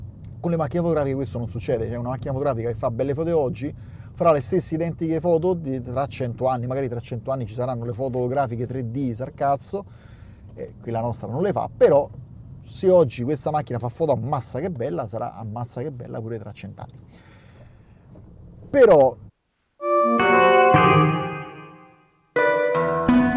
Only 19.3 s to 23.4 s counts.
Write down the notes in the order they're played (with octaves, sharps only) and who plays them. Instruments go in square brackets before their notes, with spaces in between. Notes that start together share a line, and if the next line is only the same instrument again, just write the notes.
[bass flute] F4 [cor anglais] D5
[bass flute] A#3
[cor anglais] F#3 [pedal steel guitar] F#4 [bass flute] G4
[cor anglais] C5
[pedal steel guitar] D#3 G4 G#4 [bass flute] F3
[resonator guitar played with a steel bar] B4 D5
E2
[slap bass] B3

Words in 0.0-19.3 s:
Con le macchine fotografiche questo non succede c'è una macchina fotografica che fa belle foto oggi fra le stesse identiche foto di, tra 100 anni, magari tra 100 anni ci saranno le fotografiche 3D sarcazzo, eh, qui la nostra non le fa, però se oggi questa macchina fa foto ammazza che bella, sarà ammazza che bella pure tra 100 anni. Però